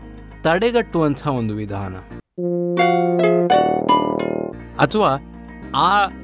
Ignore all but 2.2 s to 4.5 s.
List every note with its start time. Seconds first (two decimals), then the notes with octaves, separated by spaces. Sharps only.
2.38 F3
2.77 F#4 F5 F#5
3.19 G#4 E5
3.50 D#1 F#4 D5 F#5
3.89 D4 B5
4.19 F4